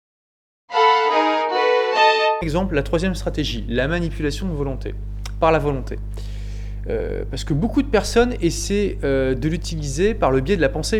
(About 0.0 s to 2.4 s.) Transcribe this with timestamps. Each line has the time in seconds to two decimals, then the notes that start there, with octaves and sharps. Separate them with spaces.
0.72 A4 F5 F#5 B5
1.10 D#4 G#4 A#4
1.51 F#4 A4 B4
1.95 A4 D#5 A5